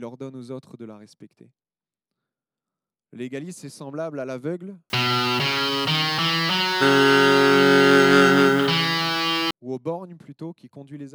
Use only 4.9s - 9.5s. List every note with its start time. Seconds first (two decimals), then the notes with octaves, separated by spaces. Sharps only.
4.94 B2
5.40 C#3
5.88 D#3
6.19 E3
6.50 F#3
6.82 C#3
8.68 E3